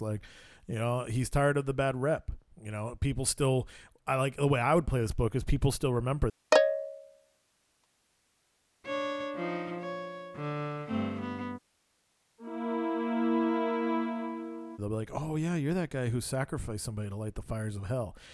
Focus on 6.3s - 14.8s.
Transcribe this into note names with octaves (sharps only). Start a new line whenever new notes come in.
C#5 D#5
D4 C#5
F3 D#4
C#5
D3
G2 A3 C4
B3
A#3 E4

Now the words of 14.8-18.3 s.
They'll be like, "Oh yeah, you're that guy who sacrificed somebody to light the fires of hell,"